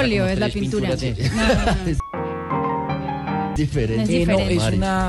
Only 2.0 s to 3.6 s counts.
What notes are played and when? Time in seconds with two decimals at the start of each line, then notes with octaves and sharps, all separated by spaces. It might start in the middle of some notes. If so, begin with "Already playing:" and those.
Already playing: C#6
2.14 F2 D#3 A#3
2.50 D#2 C#3 G3 A#3 C6
2.64 C6
2.69 A#5
2.89 D#2 C#3 G3 G5
3.08 G#5
3.27 G2 D#3 G3 A#3 G5